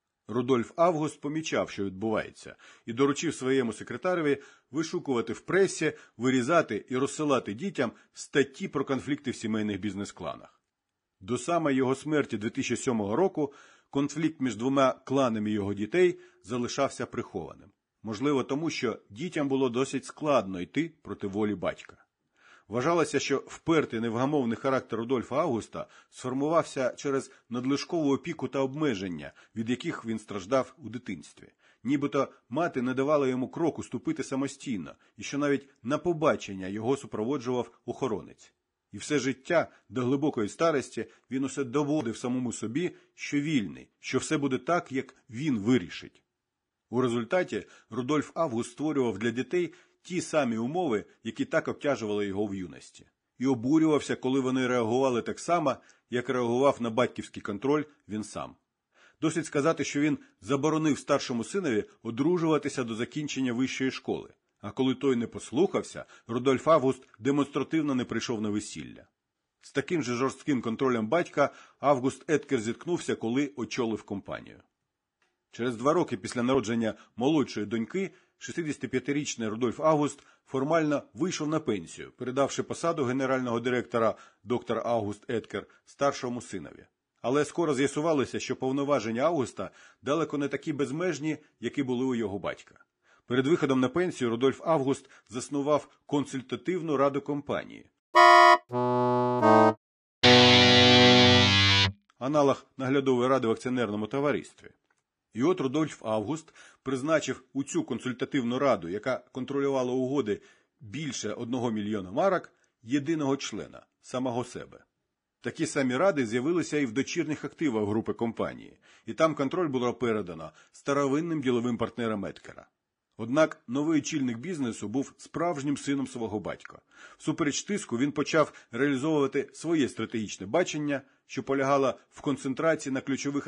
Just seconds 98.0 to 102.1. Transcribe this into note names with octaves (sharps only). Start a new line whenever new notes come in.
F4 D#5 B5 C#6
B2
A2 A3 D#4
G2 B2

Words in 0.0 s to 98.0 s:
Рудольф Август помічав, що відбувається, і доручив своєму секретареві вишукувати в пресі, вирізати і розсилати дітям статті про конфлікти в сімейних бізнес-кланах. До самої його смерті 2007 року конфлікт між двома кланами його дітей залишався прихованим. Можливо, тому що дітям було досить складно йти проти волі батька. Вважалося, що впертий невгамовний характер Рудольфа Августа сформувався через надлишкову опіку та обмеження, від яких він страждав у дитинстві. Нібито мати не давала йому кроку ступити самостійно, і що навіть на побачення його супроводжував охоронець. І все життя до глибокої старості він усе доводив самому собі, що вільний, що все буде так, як він вирішить. У результаті Рудольф Август створював для дітей ті самі умови, які так обтяжували його в юності, і обурювався, коли вони реагували так само, як реагував на батьківський контроль він сам. Досить сказати, що він заборонив старшому синові одружуватися до закінчення вищої школи. А коли той не послухався, Рудольф Август демонстративно не прийшов на весілля. З таким же жорстким контролем батька Август Еткер зіткнувся, коли очолив компанію. Через два роки після народження молодшої доньки 65-річний Рудольф Август формально вийшов на пенсію, передавши посаду генерального директора доктор Август Еткер старшому синові. Але скоро з'ясувалося, що повноваження Августа далеко не такі безмежні, які були у його батька. Перед виходом на пенсію Рудольф Август заснував консультативну раду компанії,